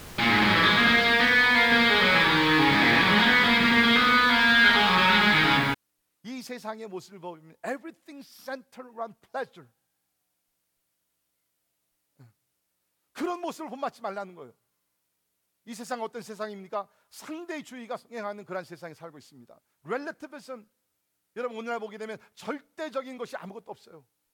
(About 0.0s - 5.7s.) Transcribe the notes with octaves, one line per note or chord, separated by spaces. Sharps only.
A#2
G#2
G#2
F#3
E3
G#3
A#3
A#3
B3
A#3
A#3
G#3
F#3
E3
D#3
C#3
G#2
A#2
E3
F#3
G#3
A#3
B3
A#3
A#3
A#3
A#3
B3
A#3
G#3
A#3
G#3
F#3
F#3
G#3
G#3
D#3
C#3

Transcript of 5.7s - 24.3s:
이 세상의 모습을 보면 everything centered around pleasure. 그런 모습을 본받지 말라는 거예요. 이 세상 어떤 세상입니까? 상대주의가 성행하는 그런 세상에 살고 있습니다. relativism. 여러분 오늘날 보게 되면 절대적인 것이 아무것도 없어요.